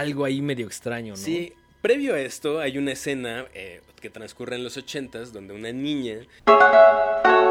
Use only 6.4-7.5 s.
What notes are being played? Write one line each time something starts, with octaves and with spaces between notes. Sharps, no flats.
G#4 C#5 E5
F#5
E5
F#4 A4 C#5 F#5